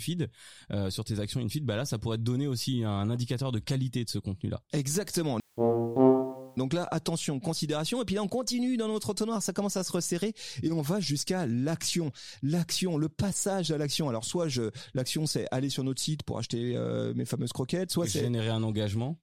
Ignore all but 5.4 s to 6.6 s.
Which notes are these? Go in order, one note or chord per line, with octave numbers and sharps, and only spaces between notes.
A#2
C3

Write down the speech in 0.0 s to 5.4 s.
feed, euh, sur tes actions in feed, bah là, ça pourrait te donner aussi un indicateur de qualité de ce contenu-là. Exactement.